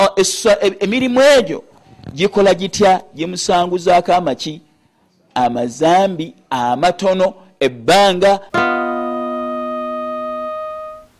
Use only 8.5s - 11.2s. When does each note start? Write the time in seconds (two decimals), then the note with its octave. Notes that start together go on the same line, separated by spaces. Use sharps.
8.54 B3 F4 D#5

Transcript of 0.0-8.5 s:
emirimu egyo gikola gitya? Gimusanguzaako amaki amazambi amatono ebbanga